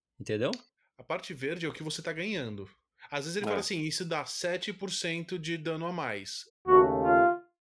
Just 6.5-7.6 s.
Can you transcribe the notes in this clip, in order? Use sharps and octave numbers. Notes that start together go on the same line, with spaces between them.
D#2 C#3 A3 F#4
F4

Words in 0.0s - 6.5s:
entendeu? A parte verde é o que você tá ganhando. Às vezes ele É. fala assim, isso dá 7% de dano a mais.